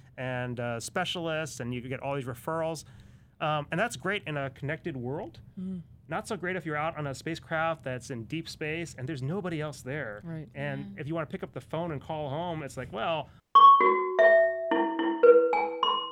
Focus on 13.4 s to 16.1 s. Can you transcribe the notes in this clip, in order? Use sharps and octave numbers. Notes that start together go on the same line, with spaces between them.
C#6
F#4
E5
E4
E4
B4
G#5
C6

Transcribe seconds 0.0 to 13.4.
and uh, specialists, and you get all these referrals. Um, and that's great in a connected world. Not so great if you're out on a spacecraft that's in deep space and there's nobody else there. Right. And if you want to pick up the phone and call home, it's like, well,